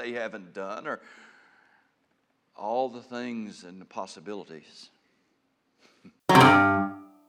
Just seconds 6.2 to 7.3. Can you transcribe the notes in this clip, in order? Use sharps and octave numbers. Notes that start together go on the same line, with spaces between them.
F#3
C3
G2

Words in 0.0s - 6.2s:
they haven't done or all the things and the possibilities.